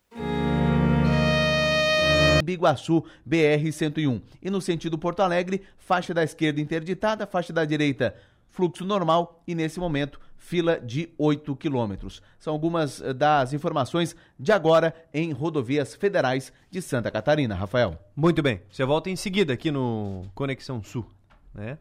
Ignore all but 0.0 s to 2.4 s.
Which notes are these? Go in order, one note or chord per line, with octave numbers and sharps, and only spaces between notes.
D2 D3 F3 A#3 G#4
D#5
D#2 D3 F3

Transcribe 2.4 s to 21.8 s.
Biguaçu, BR-101. E no sentido Porto Alegre, faixa da esquerda interditada, faixa da direita fluxo normal e nesse momento fila de 8 quilômetros. São algumas eh, das informações de agora em rodovias federais de Santa Catarina. Rafael. Muito bem, você volta em seguida aqui no Conexão Sul. Né?